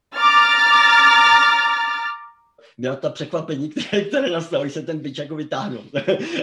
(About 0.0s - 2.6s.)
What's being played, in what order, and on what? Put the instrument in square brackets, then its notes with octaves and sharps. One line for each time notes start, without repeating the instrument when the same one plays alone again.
[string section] A#5 D6 F6 A6